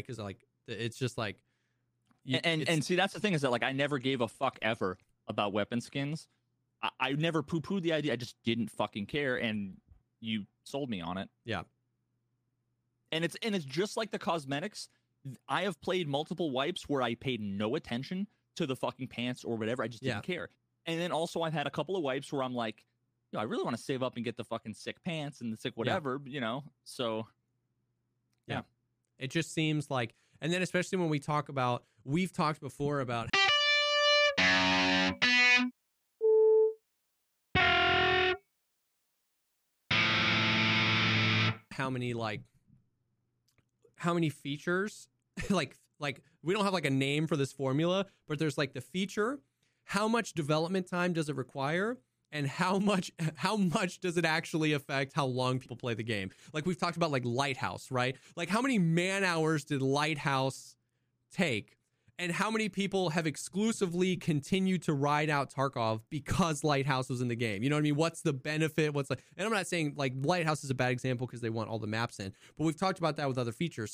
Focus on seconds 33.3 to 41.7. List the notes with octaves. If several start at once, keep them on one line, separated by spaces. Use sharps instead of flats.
G4
D5
F#2
B3
A4
F#4 F5
A2 F3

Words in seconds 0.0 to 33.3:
Because like it's just like you- and and, see that's the thing is that like I never gave a fuck ever about weapon skins. I, I never poo pooed the idea. I just didn't fucking care, and you sold me on it. yeah, And it's and it's just like the cosmetics. I have played multiple wipes where I paid no attention to the fucking pants or whatever. I just didn't Yeah. care. And then also I've had a couple of wipes where I'm like, yo, I really want to save up and get the fucking sick pants and the sick whatever, you know. So Yeah. it just seems like, and then especially when we talk about, we've talked before about